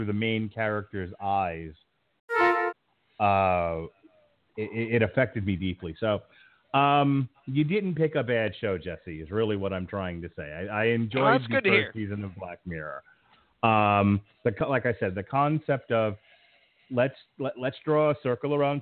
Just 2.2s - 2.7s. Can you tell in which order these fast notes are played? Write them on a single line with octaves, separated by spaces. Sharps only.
A#4 A4 F4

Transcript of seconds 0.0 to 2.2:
the main character's eyes.